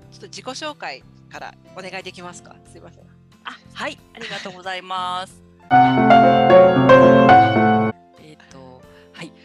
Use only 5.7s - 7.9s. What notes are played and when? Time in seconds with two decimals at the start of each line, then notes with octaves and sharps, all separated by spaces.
5.71 C3 F#5
5.97 A3
6.10 F5
6.23 C4
6.50 F#3 C#5
6.76 C3
6.89 C5
7.03 A3
7.29 A2 F#5
7.56 A3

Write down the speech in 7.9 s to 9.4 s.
えっとはい。